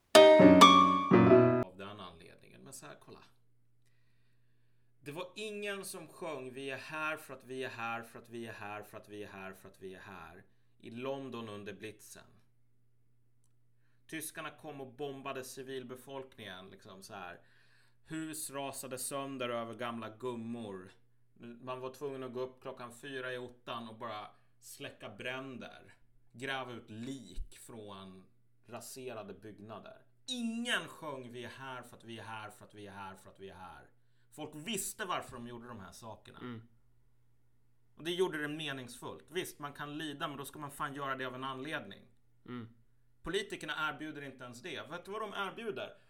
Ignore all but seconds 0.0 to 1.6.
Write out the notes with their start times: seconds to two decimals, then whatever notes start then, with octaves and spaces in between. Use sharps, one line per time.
0.15 D#4 G4 D#5
0.39 F#2 C#4 D4
0.61 C#6 D6
1.11 F#2 A#2
1.26 B2 E4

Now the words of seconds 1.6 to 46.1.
av den anledningen. Men så här, kolla. Det var ingen som sjöng Vi är här för att vi är här för att vi är här för att vi är här för att vi är här i London under blitzen. Tyskarna kom och bombade civilbefolkningen. Liksom så här. Hus rasade sönder över gamla gummor. Man var tvungen att gå upp klockan fyra i ottan och bara släcka bränder. Gräva ut lik från raserade byggnader. Ingen sjöng vi är här för att vi är här för att vi är här för att vi är här. Folk visste varför de gjorde de här sakerna. Mm. Och det gjorde det meningsfullt. Visst, man kan lida, men då ska man fan göra det av en anledning. Mm. Politikerna erbjuder inte ens det. Vet du vad de erbjuder?